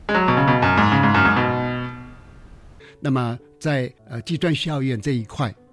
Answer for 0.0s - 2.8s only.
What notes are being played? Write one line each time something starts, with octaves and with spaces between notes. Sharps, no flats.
G#3
F#3
B2
C#3
B2
F#2
G#2
C#3
G#2
F#2
G#2
B2